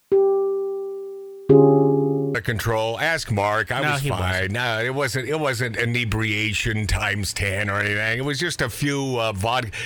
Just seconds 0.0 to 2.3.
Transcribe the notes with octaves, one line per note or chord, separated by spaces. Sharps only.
G4
D3 C#4 F4 G4 G#4